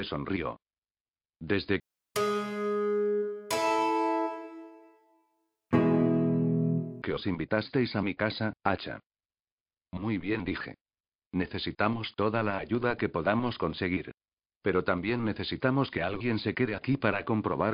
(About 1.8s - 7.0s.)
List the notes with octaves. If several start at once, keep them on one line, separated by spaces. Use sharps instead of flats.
G#3
E4 A4
B2 E3 G#3 E4 G#4